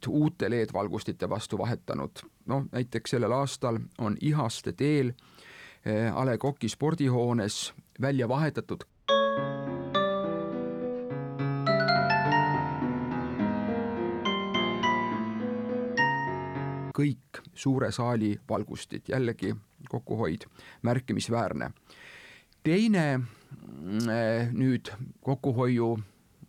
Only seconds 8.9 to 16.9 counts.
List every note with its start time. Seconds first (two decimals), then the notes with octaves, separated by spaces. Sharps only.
9.08 A3 C#5 C#6
9.37 C#3
9.67 F2
9.94 G3 D5 D6
10.24 E3
10.52 B3
10.81 B3
11.10 C#3
11.39 C#3
11.67 G3 E5 E6
11.80 F#6
11.88 F5 F6
11.95 F#1
12.10 A5 A6
12.25 D3
12.32 A#5 A#6
12.54 F1
12.82 B2
13.11 E2
13.39 G#2
13.68 A#3
13.97 F3
14.25 G3 C6 C7
14.54 A#1 C6 C7
14.83 A#1 B5 B6
15.12 A2
15.40 B3
15.69 B3
15.97 C#3 A#5 A#6
16.27 F#2
16.55 C#3